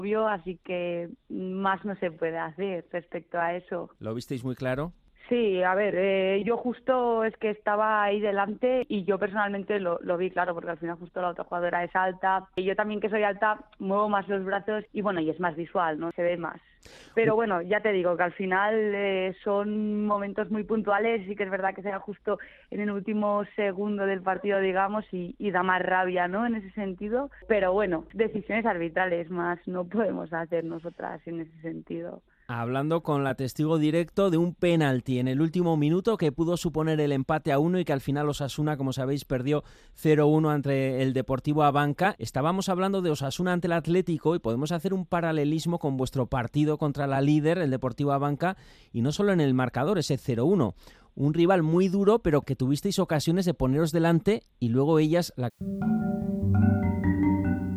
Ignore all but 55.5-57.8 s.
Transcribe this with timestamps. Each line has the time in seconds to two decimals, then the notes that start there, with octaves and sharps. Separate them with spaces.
55.61 G3
55.81 E3 A3
56.02 G3
56.22 G3
56.42 G2
56.55 A3
56.62 G3 B3
56.83 F#2 C#4
57.04 F#2 D4
57.23 G3 C#4
57.44 F#2 B3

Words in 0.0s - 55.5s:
vio, así que más no se puede hacer respecto a eso. ¿Lo visteis muy claro? Sí, a ver, eh, yo justo es que estaba ahí delante y yo personalmente lo, lo vi claro porque al final justo la otra jugadora es alta y yo también que soy alta muevo más los brazos y bueno, y es más visual, ¿no? Se ve más. Pero bueno, ya te digo que al final eh, son momentos muy puntuales y que es verdad que sea justo en el último segundo del partido, digamos, y, y da más rabia, ¿no? En ese sentido. Pero bueno, decisiones arbitrales más no podemos hacer nosotras en ese sentido. Hablando con la testigo directo de un penalti en el último minuto que pudo suponer el empate a uno y que al final Osasuna, como sabéis, perdió 0-1 ante el Deportivo Abanca. Estábamos hablando de Osasuna ante el Atlético y podemos hacer un paralelismo con vuestro partido contra la líder, el Deportivo Abanca, y no solo en el marcador, ese 0-1 un rival muy duro, pero que tuvisteis ocasiones de poneros delante y luego ellas, la